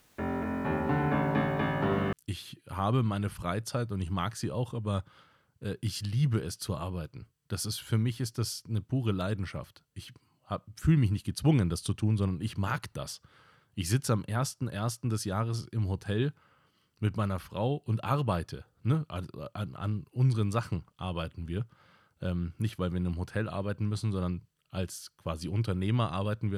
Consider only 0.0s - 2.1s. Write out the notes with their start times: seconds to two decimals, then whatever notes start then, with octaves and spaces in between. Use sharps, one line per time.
0.18 F1
0.42 F1
0.65 D#2
0.89 D3
1.12 A1
1.35 A1
1.59 A1
1.82 G2